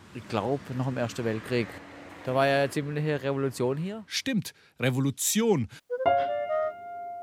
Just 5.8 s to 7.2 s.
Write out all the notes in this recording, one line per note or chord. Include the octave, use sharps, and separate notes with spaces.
B4
C5
C#5 F5
D5
D#5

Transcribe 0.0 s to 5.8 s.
Ich glaube, nach dem Ersten Weltkrieg. Da war ja eine ziemliche Revolution hier. Stimmt, Revolution.